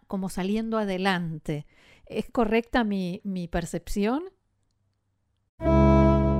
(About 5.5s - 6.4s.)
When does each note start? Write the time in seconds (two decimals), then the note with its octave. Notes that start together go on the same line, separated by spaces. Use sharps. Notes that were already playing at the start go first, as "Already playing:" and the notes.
5.64 C#2 E4